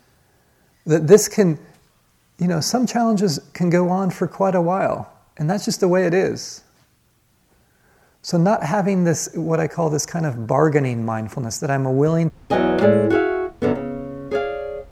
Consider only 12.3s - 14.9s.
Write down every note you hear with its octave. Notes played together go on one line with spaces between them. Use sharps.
E2 G#2 F#3 B4 D#5 G#5
A2 G#3 G#4 D5
F#4 G#4 C#5 E5 F5
F#2 D3 B3
C#3
G#4 C#5 D5 F5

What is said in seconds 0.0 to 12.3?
That this can, you know, some challenges can go on for quite a while, and that's just the way it is. So, not having this, what I call this kind of bargaining mindfulness, that I'm willing